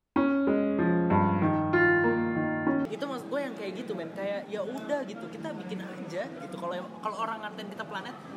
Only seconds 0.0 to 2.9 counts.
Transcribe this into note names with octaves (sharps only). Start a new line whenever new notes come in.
C#4
G#3
F3
G2
D#3
F4
A#3
D#3
C#4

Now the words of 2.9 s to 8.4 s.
Itu maksud gue yang kayak gitu men. Kayak ya udah gitu kita bikin aja gitu. Kalau kalau orang ngatain kita planet